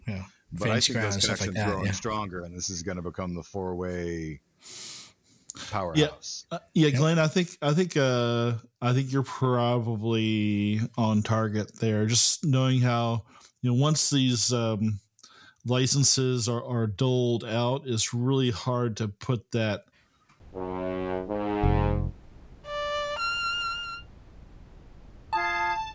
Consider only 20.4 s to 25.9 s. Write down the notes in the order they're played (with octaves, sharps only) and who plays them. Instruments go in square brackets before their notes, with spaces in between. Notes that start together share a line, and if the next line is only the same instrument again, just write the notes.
[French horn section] F#2
G#2
[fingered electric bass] F1
[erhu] D5
F6
[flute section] F4 D#6 G#6 [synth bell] A5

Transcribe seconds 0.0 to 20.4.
Yeah. But I Phoenix think Crown those and connections like that, growing yeah. stronger, and this is going to become the four-way powerhouse. Uh, yeah, Glenn, I think I think uh I think you're probably on target there. Just knowing how you know once these um licenses are, are doled out, it's really hard to put that